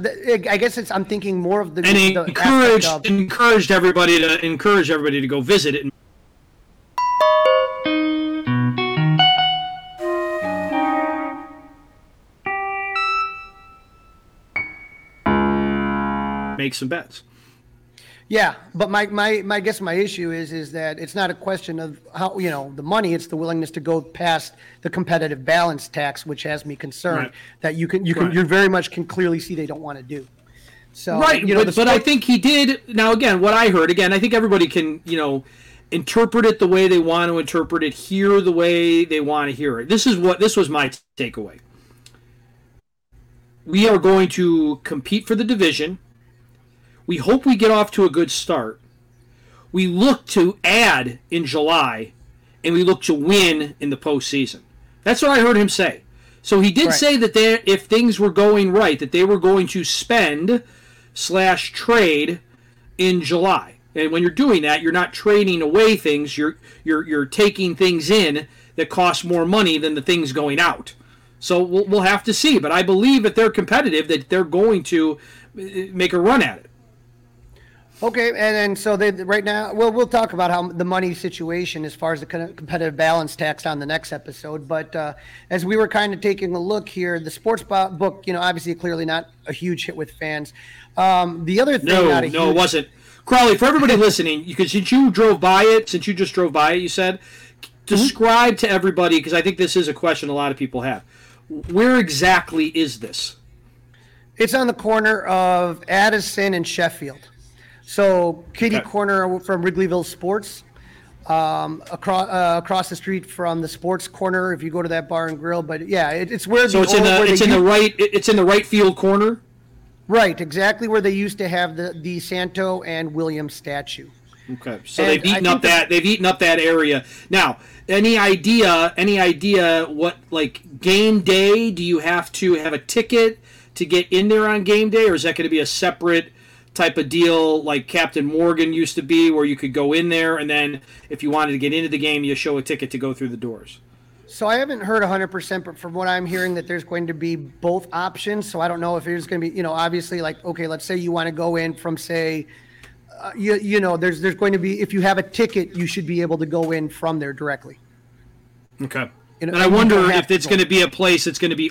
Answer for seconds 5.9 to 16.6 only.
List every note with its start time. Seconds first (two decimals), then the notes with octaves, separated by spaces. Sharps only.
6.98 B5
7.21 D#5 C#6
7.45 C5
7.86 D#4
8.47 B2
8.78 F#4
8.97 D#3
9.19 F#5
9.38 F#5
9.99 F4 D#5
10.42 F#2 D4 G4 G#5
10.69 C#4 D#4 E4 G5
12.46 G4
12.96 E6
14.56 C#7
15.26 C#2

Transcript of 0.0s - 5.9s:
The, I guess it's. I'm thinking more of the. And he the encouraged of, encouraged everybody to encourage everybody to go visit it and